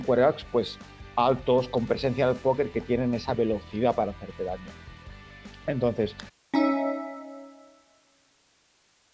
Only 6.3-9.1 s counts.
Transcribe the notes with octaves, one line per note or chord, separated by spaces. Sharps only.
C#4 D#4 E5